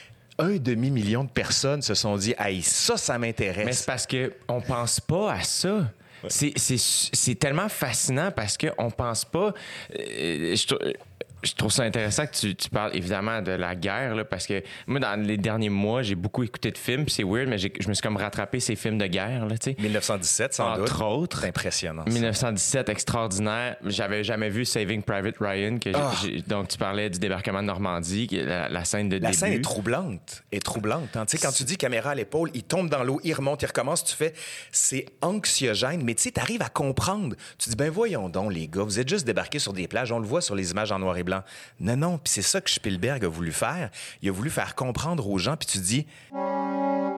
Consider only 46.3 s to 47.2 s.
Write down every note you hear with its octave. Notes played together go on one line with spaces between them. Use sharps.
G3 C#4